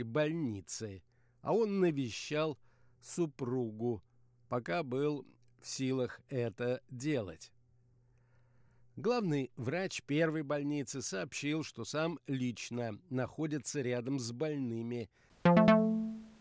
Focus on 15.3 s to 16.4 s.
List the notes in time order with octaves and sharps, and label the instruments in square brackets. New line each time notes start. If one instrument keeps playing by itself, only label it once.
[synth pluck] F3
A3
A3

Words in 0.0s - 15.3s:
больнице, а он навещал супругу, пока был в силах это делать. Главный врач первой больницы сообщил, что сам лично находится рядом с больными,